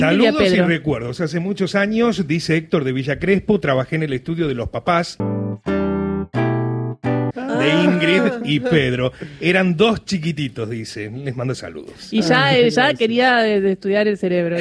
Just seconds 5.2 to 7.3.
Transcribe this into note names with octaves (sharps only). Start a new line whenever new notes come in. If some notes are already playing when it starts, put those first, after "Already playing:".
Already playing: A2 G3 B3 D4 A4
E2 E3 G3 D4
B2 A3 E4 G4
B2 B3 D4 G4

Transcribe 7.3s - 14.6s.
de Ingrid y Pedro. Eran dos chiquititos, dice. Les mando saludos. Y ya, eh, ya quería eh, de estudiar el cerebro.